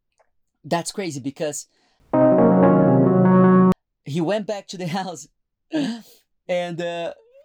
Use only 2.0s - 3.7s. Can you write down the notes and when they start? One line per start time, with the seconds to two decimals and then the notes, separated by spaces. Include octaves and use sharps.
2.13 C3 C4 D#4
2.32 F#3
2.38 A#3 C#4
2.51 F#3
2.63 C#4 F4
2.70 D#3
2.88 C3
3.06 F#3
3.25 F#3
3.44 F#3